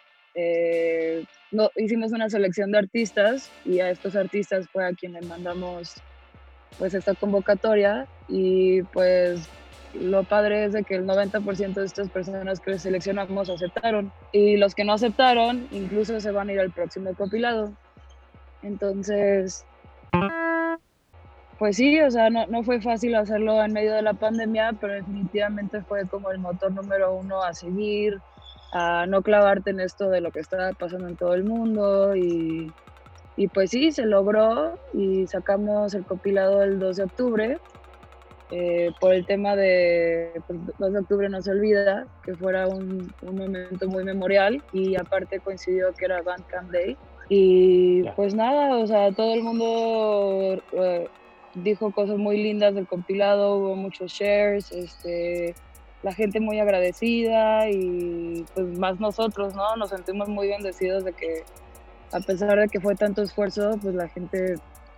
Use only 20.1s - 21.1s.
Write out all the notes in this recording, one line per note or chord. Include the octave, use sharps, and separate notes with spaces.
F3
G3
E4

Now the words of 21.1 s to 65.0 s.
pues sí, o sea, no, fue fácil hacerlo en medio de la pandemia, pero definitivamente fue como el motor número uno a seguir, a no clavarte en esto de lo que estaba pasando en todo el mundo y, pues sí, se logró y sacamos el compilado el 2 de octubre. Eh, por el tema de pues, 2 de octubre no se olvida, que fuera un, un momento muy memorial y aparte coincidió que era Bandcamp Day. Y pues nada, o sea, todo el mundo eh, dijo cosas muy lindas del compilado, hubo muchos shares, este, la gente muy agradecida y pues más nosotros, ¿no? Nos sentimos muy bendecidos de que a pesar de que fue tanto esfuerzo, pues la gente